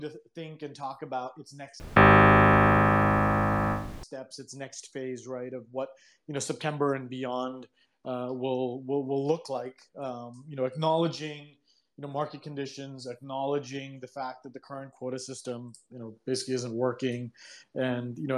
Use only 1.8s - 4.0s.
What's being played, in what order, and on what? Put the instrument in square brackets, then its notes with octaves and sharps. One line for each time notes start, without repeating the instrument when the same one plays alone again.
[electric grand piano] G#1 G4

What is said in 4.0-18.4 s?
steps, its next phase, right, of what you know September and beyond uh, will will will look like. Um, you know, acknowledging you know market conditions, acknowledging the fact that the current quota system you know basically isn't working, and you know